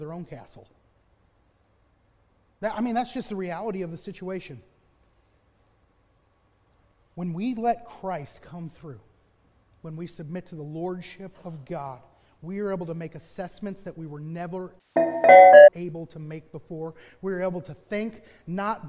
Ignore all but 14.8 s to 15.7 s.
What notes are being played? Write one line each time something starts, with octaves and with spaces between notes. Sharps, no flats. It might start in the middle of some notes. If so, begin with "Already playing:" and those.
E4 E5
E5
C#5 F#5
D5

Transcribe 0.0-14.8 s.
their own castle. That, I mean, that's just the reality of the situation. When we let Christ come through, when we submit to the lordship of God, we are able to make assessments that we were never